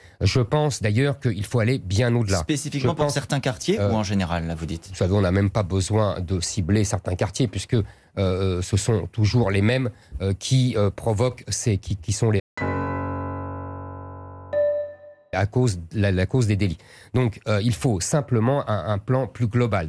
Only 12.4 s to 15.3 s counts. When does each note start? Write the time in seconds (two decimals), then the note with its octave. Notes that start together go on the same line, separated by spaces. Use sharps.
12.57 F#1 B6
14.53 D5